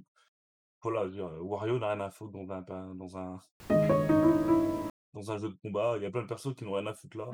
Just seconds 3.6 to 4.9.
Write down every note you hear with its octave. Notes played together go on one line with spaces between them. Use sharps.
D#3 G#3 D#5
C#5
D#4
E4
D#4
E4